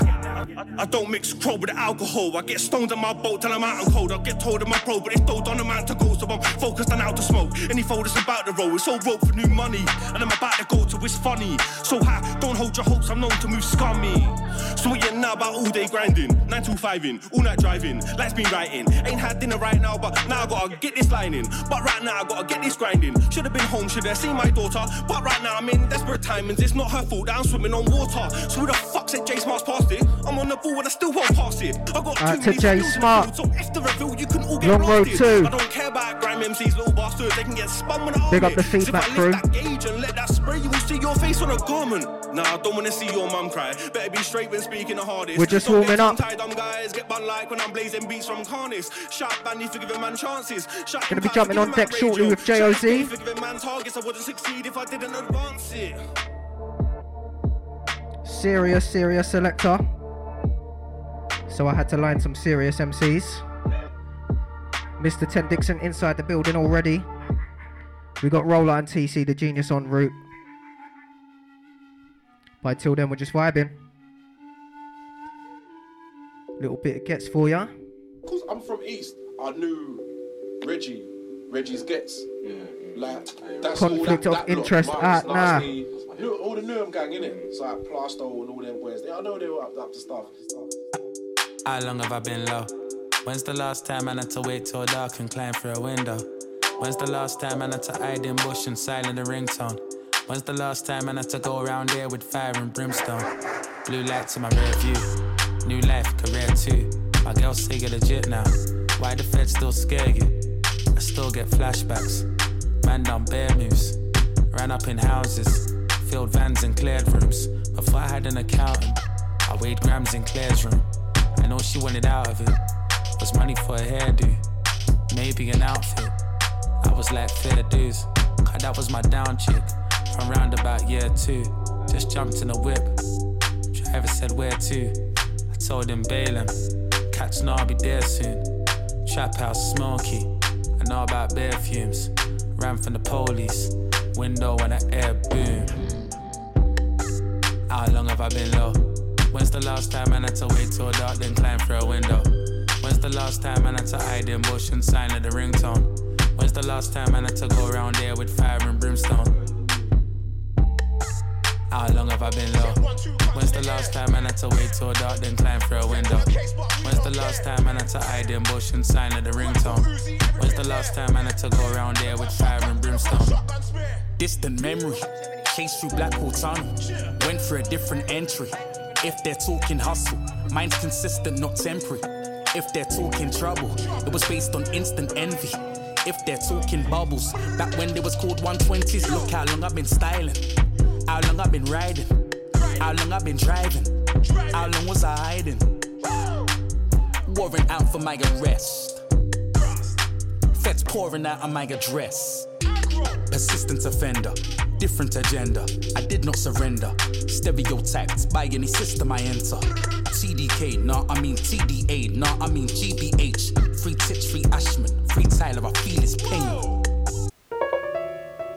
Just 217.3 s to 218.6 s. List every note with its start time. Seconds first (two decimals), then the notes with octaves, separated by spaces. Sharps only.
217.51 A#4
217.61 C#5
217.73 C#5
217.83 D5
217.95 E5
218.39 E5